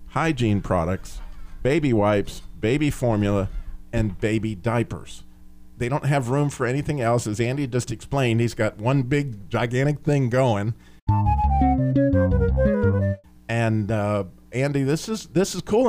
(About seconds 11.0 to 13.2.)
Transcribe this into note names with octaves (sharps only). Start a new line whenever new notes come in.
G#2 A5
C#2 G#5
G#5
C#2
G5
C4 F#5
C3 D5
C#4 C#5
F#2 C5
C2 B4
A#4
C2
C5
G#3 C#5
B4
G2 A#4
B4
D5